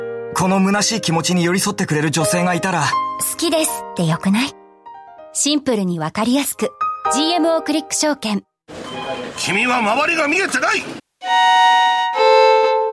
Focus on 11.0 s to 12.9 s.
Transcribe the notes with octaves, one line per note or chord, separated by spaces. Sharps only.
F#5 A#5
A4 C5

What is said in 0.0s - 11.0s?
この虚しい気持ちに寄り添ってくれる女性がいたら、好きですってよくない？シンプルにわかりやすく。GMO クリック証券。君は周りが見えてない。